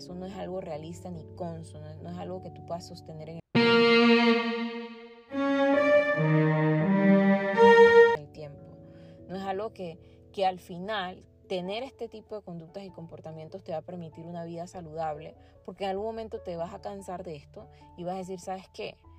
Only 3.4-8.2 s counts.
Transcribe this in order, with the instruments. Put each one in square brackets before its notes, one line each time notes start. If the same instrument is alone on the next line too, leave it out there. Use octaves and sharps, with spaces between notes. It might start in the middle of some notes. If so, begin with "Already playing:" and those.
[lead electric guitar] A#3
[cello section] C#4
D5
D#3
G3
A#4